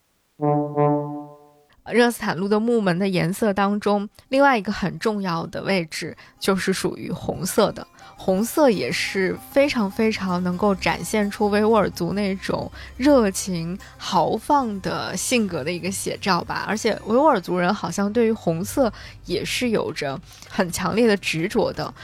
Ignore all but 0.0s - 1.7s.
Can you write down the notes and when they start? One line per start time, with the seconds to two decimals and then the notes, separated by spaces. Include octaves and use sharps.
0.42 D3
0.76 D3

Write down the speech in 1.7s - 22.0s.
热斯坦路的木门的颜色当中，另外一个很重要的位置就是属于红色的。红色也是非常非常能够展现出维吾尔族那种热情豪放的性格的一个写照吧。而且维吾尔族人好像对于红色也是有着很强烈的执着的。